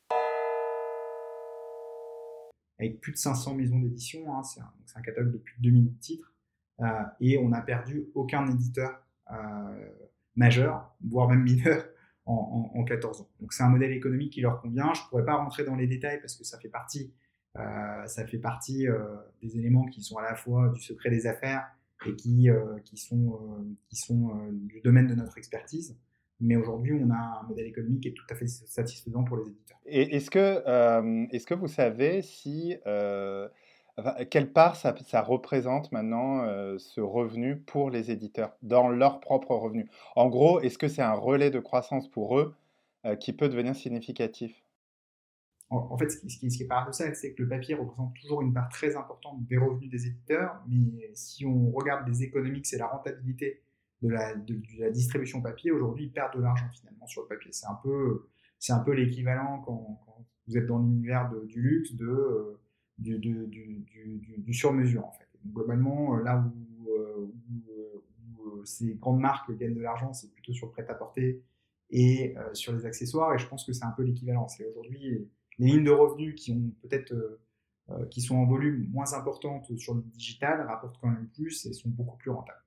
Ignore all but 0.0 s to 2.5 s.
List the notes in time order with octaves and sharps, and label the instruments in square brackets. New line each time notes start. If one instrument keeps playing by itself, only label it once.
[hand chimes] A#4 D#5 E5 F#5 A5 B5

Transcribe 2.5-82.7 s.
avec plus de 500 maisons d'édition. Hein, c'est un, catalogue de plus de 2000 titres. Euh, et on n'a perdu aucun éditeur euh, majeur, voire même mineur, en, en, en 14 ans. Donc c'est un modèle économique qui leur convient. Je pourrais pas rentrer dans les détails parce que ça fait partie ça fait partie euh, des éléments qui sont à la fois du secret des affaires et qui, euh, sont, du domaine de notre expertise. Mais aujourd'hui, on a un modèle économique qui est tout à fait satisfaisant pour les éditeurs. Est-ce que, est-ce que vous savez si quelle part ça représente maintenant ce revenu pour les éditeurs dans leur propre revenu? En gros, est-ce que c'est un relais de croissance pour eux qui peut devenir significatif? En, fait, ce qui, est paradoxal, c'est que le papier représente toujours une part très importante des revenus des éditeurs, mais si on regarde les économiques, c'est la rentabilité de la, distribution papier. Aujourd'hui, ils perdent de l'argent finalement sur le papier. C'est un peu, l'équivalent quand, vous êtes dans l'univers du luxe de, euh, du, du, sur-mesure en fait. globalement, euh, là où, euh, ces grandes marques gagnent de l'argent, c'est plutôt sur le prêt-à-porter et sur les accessoires. Et je pense que c'est un peu l'équivalent. C'est aujourd'hui les lignes de revenus qui ont peut-être euh, euh, qui sont en volume moins importantes sur le digital rapportent quand même plus et sont beaucoup plus rentables.